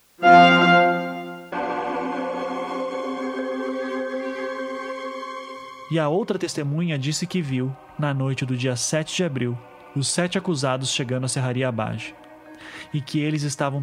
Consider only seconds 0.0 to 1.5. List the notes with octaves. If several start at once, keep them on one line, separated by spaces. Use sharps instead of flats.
F3 C4 F5